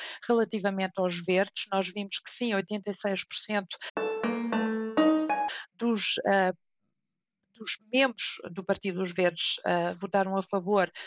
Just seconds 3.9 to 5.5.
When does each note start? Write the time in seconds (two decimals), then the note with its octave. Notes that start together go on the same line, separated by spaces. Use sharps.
3.97 A4
4.23 A#3
4.52 A3
4.97 D#4
5.29 G#5